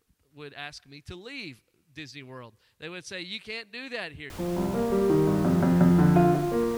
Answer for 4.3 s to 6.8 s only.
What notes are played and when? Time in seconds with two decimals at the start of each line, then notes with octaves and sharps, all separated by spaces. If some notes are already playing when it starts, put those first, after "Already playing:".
4.38 F3
4.56 C2
4.74 A#3
4.92 G3
5.10 D#3
5.27 G2
5.45 F2
5.63 F2
5.81 F2
5.98 D3
6.16 F4
6.35 F4
6.52 A#3